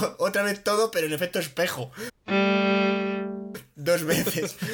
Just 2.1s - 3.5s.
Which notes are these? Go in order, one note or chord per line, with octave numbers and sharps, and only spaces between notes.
G3 A3